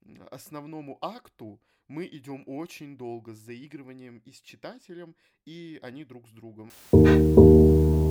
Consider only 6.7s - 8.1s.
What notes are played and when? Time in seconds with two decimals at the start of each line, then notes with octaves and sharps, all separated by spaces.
6.93 D#2
7.37 D#2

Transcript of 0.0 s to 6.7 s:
основному акту мы идем очень долго с заигрыванием и с читателем, и они друг с другом.